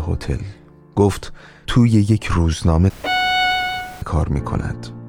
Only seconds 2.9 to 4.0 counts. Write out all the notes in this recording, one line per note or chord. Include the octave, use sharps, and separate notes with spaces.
F#5